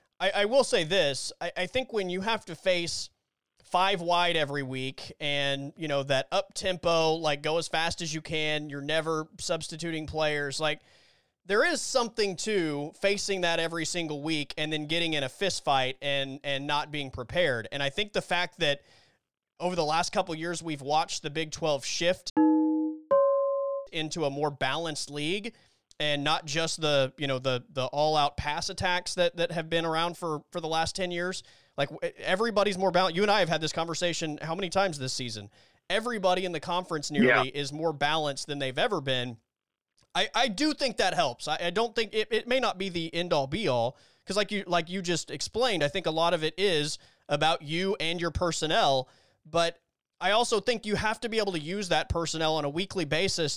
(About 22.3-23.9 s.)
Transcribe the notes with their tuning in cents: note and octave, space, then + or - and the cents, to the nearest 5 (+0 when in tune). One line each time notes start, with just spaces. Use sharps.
D#4 +0 B4 -5
C#5 +0 C6 +0